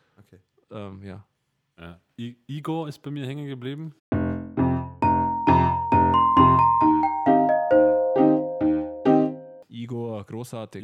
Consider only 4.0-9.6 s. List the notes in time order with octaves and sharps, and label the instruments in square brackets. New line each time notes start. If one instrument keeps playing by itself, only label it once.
[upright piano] F1
F2 C3
[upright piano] F1 [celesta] A#5
[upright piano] F2 C3 [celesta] A#5
[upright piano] F1 [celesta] A#5
[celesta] C6
[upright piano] F2 C3 [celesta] C6
[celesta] A#5
[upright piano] D#2 [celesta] A#5
[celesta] G5
[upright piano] D#3 C4 D#4 G4 [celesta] F5
[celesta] D#5
[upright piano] D#2 [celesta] C5
[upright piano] D#3 C4 D#4 G4
D#2
D#3 C4 D#4 G4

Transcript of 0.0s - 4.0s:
Okay. Ähm, ja. Ja. I Igor ist bei mir hängen geblieben.